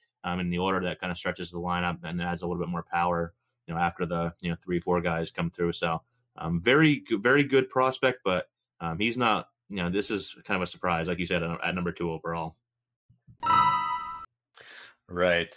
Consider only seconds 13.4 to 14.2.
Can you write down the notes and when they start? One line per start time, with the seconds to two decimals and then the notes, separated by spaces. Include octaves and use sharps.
13.43 A#5
13.46 E6
13.50 B5
13.53 D#6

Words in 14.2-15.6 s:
Right.